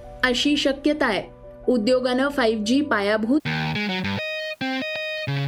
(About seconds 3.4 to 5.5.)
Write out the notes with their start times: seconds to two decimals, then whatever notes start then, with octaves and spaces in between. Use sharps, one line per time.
3.46 D#2
3.76 G#3
3.89 F#3
4.04 G2
4.19 D#5
4.61 C4
4.82 D#5
4.96 D#5
5.28 C#3